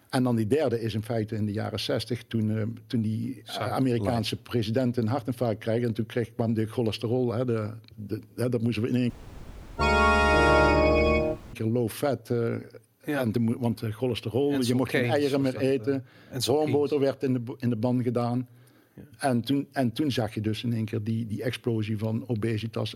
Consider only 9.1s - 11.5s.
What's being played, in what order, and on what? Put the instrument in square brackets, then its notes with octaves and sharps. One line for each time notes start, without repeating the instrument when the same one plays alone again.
[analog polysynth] D2 C#6 D#7 [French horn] G#3 [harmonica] F5 A#5
[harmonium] A#2 D#3